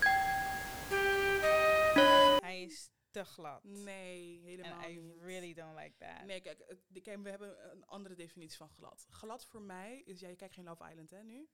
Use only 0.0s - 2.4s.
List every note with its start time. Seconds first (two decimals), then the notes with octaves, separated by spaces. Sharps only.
0.02 G5 G#6
0.91 G4
1.42 D#5
1.96 D4 C#5 B5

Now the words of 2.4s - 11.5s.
Hij is te glad. Nee, helemaal En I niet. really don't like that. Nee, kijk, we hebben een andere definitie van glad. Glad voor mij is, ja, je kijkt geen Love Island hè nu?